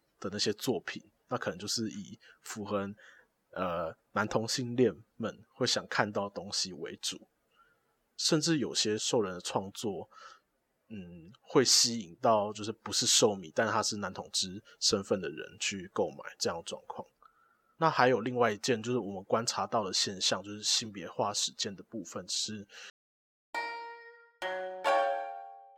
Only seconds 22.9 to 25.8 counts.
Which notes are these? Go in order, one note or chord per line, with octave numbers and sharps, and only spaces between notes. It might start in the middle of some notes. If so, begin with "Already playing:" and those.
A#4
F#3
A4 C#5 F5 G5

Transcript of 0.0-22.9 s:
的那些作品，那可能就是以符合。呃，男同性恋们会想看到东西为主，甚至有些兽人的创作，嗯，会吸引到就是不是兽迷，但他是男同志身份的人去购买这样的状况。那还有另外一件，就是我们观察到的现象，就是性别化实践的部分是，